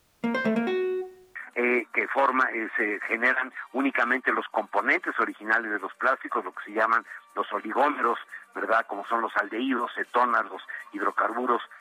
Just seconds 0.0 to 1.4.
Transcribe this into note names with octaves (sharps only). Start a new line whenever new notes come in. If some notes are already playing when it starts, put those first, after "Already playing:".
A#3
C5
A3
A#3
F#4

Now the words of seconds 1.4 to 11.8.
eh, que forma eh, se generan únicamente los componentes originales de los plásticos, lo que se llaman los oligómeros, ¿verdad? Como son los aldehídos, cetonas, los hidrocarburos